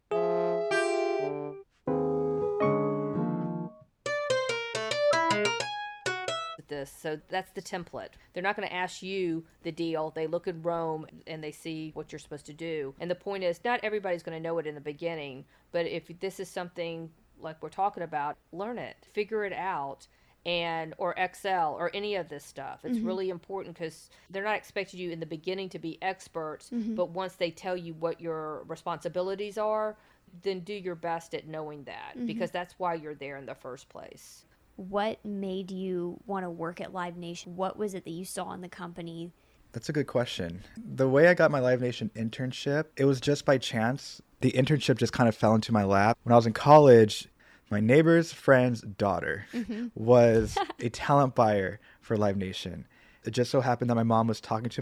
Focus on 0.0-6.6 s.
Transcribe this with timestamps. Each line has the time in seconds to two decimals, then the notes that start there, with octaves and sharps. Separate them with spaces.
0.11 F3 G#4 E5
0.71 F4 G4
1.20 D3
1.87 D#2 C4 G#4 B4
2.41 B4
2.60 D3 G#3 C#4 D#5 C#6
3.13 D#3 F3 A#3
4.06 D5
4.30 C5
4.49 A#4
4.75 A3
4.91 D5
5.13 E4
5.31 G#3
5.45 A#4
5.60 G#5
6.06 F#4
6.28 E5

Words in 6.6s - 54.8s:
at this so that's the template. They're not going to ask you the deal. They look at rome and they see what you're supposed to do. And the point is not everybody's going to know it in the beginning but if this is something like we're talking about learn it. Figure it out and or Excel or any of this stuff. It's mm-hmm. really important because they're not expecting you in the beginning to be experts, mm-hmm. but once they tell you what your responsibilities are, then do your best at knowing that mm-hmm. because that's why you're there in the first place. What made you want to work at Live Nation? What was it that you saw in the company? That's a good question. The way I got my Live Nation internship, it was just by chance. The internship just kind of fell into my lap. When I was in college, my neighbor's friend's daughter mm-hmm. was a talent buyer for Live Nation. It just so happened that my mom was talking to